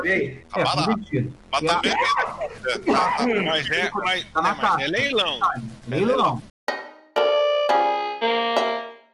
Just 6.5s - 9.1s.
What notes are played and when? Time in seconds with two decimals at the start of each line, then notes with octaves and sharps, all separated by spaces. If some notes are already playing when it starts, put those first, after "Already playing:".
6.68 D#4
7.16 A4 A#4 D5
7.69 F3 G3 C#4 G#4
8.22 A#3
8.56 E5